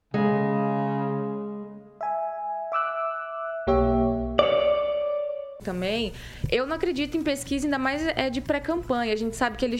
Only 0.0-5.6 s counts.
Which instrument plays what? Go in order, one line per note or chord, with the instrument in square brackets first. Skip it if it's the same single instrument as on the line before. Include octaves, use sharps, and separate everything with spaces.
[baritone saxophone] C#3 [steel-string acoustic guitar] G#3
[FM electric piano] E5 G#5
E5 D6 E6 F#6
B1 A#3 G4 C#5 E5
[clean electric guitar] C#5 D5